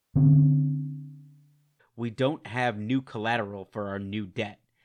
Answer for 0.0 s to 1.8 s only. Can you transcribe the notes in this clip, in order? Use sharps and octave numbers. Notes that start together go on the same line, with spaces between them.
D3 C4 C#4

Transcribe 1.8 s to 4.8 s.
we don't have new collateral for our new debt.